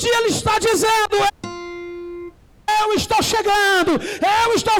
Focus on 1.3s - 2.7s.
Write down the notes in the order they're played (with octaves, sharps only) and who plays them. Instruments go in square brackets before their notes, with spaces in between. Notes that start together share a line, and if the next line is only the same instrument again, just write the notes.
[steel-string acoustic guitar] F4